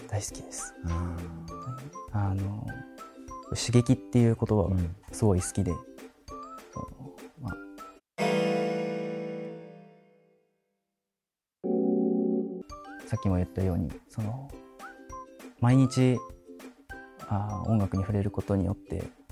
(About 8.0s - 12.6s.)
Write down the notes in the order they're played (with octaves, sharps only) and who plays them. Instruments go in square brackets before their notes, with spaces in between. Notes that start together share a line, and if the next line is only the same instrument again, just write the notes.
[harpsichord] E3 G3 A3 D#4 F4 F#4
[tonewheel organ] F#3 A3 B3 C#4 F#4 G4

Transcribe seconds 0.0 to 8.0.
大好きです。うん。あの刺激っていう言葉がすごい好きで、そのまあ、